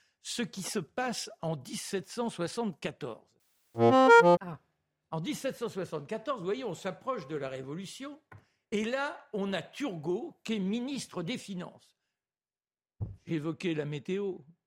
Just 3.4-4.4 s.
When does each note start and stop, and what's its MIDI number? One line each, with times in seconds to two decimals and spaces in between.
3.77 3.89 46
3.90 4.07 60
4.08 4.20 70
4.21 4.34 53